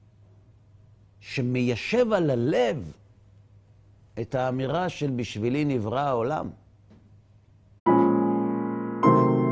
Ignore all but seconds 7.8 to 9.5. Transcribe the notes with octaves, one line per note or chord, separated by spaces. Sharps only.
A#2 F3 G#3 C#4 B5
C3 D#3 F#3 A3 C4 C6